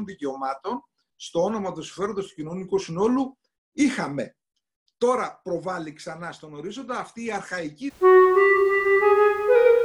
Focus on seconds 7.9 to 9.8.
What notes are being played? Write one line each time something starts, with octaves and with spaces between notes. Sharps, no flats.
F#4
G4
G4
G4
G#4
G#4
B4
A#4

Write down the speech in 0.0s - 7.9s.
δικαιωμάτων στο όνομα του συμφέροντος του κοινωνικού συνόλου είχαμε. Τώρα προβάλλει ξανά στον ορίζοντα αυτή η αρχαϊκή